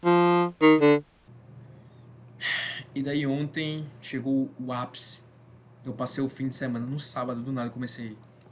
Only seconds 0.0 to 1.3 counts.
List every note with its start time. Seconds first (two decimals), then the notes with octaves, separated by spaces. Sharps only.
0.05 F3
0.62 D#3
0.81 D3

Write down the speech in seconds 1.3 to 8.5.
E daí ontem chegou o ápice. Eu passei o fim de semana, no sábado, do nada, comecei